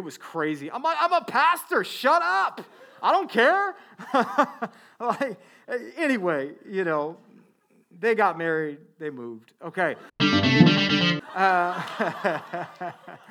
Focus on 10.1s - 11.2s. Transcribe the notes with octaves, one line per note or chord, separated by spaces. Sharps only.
D3 G3
G2
C3 A3
D3
F3
D3 G3
G3
D3 G3
F3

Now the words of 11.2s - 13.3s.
Uh,